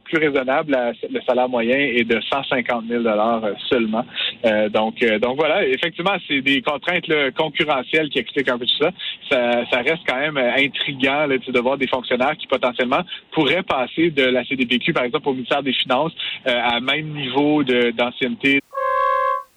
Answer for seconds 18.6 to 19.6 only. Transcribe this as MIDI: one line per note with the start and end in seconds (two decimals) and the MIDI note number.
18.74 19.35 72
18.74 19.35 73
18.74 19.35 85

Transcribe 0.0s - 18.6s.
plus raisonnable, le salaire moyen est de 150 000 dollars euh, seulement. Euh, donc, euh, donc voilà, effectivement, c'est des contraintes concurrentielles qui expliquent un peu tout ça. Ça, reste quand même intriguant de voir des fonctionnaires qui potentiellement pourraient passer de la CDPQ, par exemple, au ministère des Finances, à même niveau d'ancienneté,